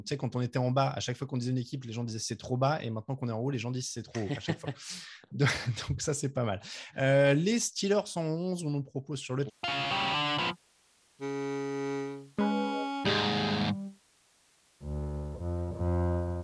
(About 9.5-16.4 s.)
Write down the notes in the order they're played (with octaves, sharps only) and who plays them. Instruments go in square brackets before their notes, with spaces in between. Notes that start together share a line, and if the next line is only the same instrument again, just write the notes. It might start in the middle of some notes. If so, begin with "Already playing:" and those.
[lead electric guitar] C#3 F4
C#3 G3
D3
F3 B3
[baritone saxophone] C#3
[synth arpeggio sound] G#3 B4 [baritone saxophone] C#4
[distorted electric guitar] D#2 G#2 [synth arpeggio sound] G3 [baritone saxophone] G#4
[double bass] D2
F2
F2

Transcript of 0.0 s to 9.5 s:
Tu sais, quand on était en bas, à chaque fois qu'on disait une équipe, les gens disaient c'est trop bas. Et maintenant qu'on est en haut, les gens disent c'est trop haut à chaque fois. Donc, ça, c'est pas mal. Euh, les Steelers 111, on nous propose sur le Ouais.